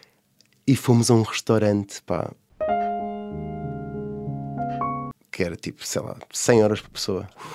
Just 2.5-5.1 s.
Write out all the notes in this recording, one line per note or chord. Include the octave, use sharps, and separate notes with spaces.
D#5
G#3 F5
G#3
D#2
C#3
G#3
C#3
B3 F5
C#6
B3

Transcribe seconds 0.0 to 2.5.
E fomos a um restaurante, pá,